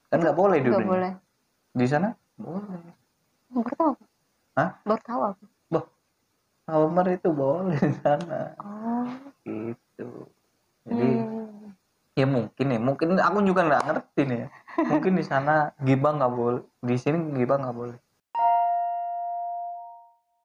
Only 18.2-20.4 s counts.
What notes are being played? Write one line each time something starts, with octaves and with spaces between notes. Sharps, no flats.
F5 A#5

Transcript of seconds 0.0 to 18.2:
Kan nggak boleh di dunia. boleh. Di sana? Boleh. Baru tahu. Hah? baru tahu aku Boh, Homer itu boleh di sana. Oh. Gitu. Jadi hmm. Ya mungkin ya mungkin aku juga nggak ngerti nih. Ya. mungkin di sana gibah nggak boleh di sini gibah nggak boleh.